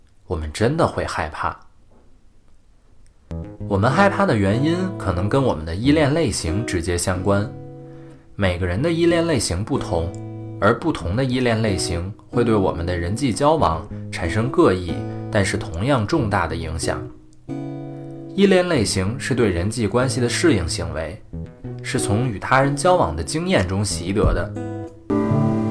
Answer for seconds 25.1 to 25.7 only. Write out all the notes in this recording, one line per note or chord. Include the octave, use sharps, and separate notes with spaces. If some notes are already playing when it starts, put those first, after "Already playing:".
Already playing: A2 D4 G4
A2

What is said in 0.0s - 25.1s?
我们真的会害怕。我们害怕的原因可能跟我们的依恋类型直接相关。每个人的依恋类型不同。而不同的依恋类型会对我们的人际交往产生各异，但是同样重大的影响。依恋类型是对人际关系的适应行为，是从与他人交往的经验中习得的。